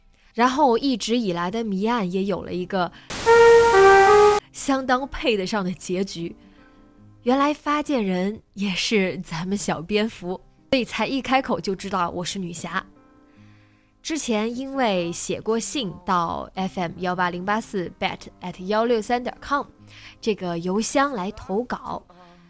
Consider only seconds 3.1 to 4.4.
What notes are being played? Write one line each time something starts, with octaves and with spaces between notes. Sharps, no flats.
A#4
G4
G#4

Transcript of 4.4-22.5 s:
相当配得上的结局，原来发件人也是咱们小蝙蝠，所以才一开口就知道我是女侠。之前因为写过信到 FM 幺八零八四 bet at 幺六三点 com 这个邮箱来投稿，